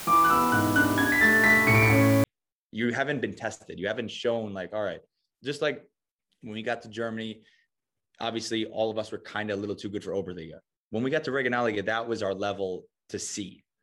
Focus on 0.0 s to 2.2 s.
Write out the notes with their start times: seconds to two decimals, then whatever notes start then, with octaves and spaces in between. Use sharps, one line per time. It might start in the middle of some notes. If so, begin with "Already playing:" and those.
0.07 E3 D6
0.24 F#6
0.29 B3 E6
0.52 G#2 F#6
0.75 D4 F#6
0.98 D4 G#6
1.12 B6
1.21 A3 A6
1.44 A3 B6
1.67 A2 C#7
1.75 D7
1.82 C#7
1.90 C#4